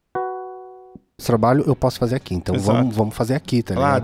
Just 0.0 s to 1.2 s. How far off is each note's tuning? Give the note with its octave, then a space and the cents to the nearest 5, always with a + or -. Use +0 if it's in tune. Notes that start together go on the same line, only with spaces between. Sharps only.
F#4 +10 B4 +0